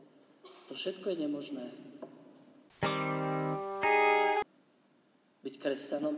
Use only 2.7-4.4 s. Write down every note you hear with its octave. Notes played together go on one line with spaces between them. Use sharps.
D#3 G3 C4 D6
D#4 G#4